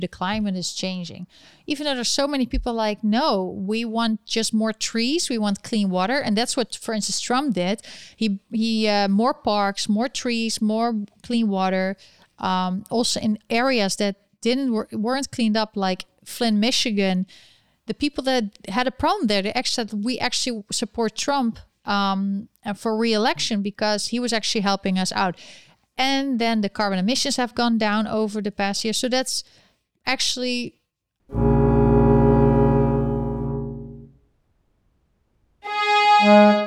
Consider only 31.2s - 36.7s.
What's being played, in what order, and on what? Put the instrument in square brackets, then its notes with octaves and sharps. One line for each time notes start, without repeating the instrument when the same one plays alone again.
[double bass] A#1 C#3
[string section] G#4
[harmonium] G#3